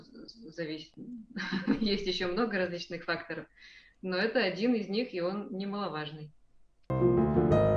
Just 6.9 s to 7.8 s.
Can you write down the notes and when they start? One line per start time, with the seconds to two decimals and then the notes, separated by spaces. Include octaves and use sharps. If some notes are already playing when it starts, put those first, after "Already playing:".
Already playing: C2 C5
7.00 A#2 F3
7.17 D2
7.34 D3 F3
7.51 G#1 D#5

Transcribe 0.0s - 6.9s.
зависит. Есть еще много различных факторов. Но это один из них, и он немаловажный.